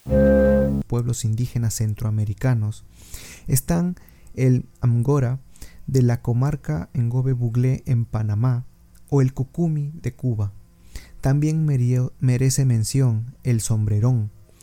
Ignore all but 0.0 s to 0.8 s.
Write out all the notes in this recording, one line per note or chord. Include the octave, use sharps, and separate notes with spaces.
C#2 C5